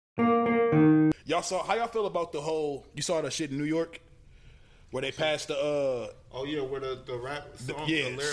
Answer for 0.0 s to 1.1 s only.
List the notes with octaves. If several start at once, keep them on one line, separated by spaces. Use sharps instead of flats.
A#3
A#3
D#3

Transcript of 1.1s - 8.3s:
Y'all saw how y'all feel about the whole you saw the shit in New York where they passed the uh Oh yeah, where the the rap song, yeah, the lyrics